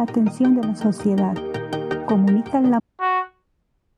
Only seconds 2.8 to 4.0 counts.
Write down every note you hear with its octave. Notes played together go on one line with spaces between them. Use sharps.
F#4